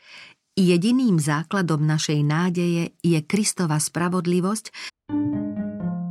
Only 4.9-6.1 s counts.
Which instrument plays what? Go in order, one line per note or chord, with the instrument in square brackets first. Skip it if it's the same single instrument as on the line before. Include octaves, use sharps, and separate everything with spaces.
[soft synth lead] G#2 [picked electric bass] D4
[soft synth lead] C3
[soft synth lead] G2 [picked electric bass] G#3
[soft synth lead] G#2
[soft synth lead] G2 [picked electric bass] G#3
[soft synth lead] G#2
[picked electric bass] F3